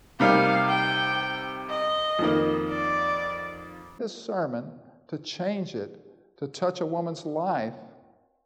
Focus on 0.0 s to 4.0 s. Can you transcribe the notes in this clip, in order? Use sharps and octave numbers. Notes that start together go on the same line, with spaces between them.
C3 G3 A#3 D#4 F5
G5
D#5
F2 D#3 A#3
D5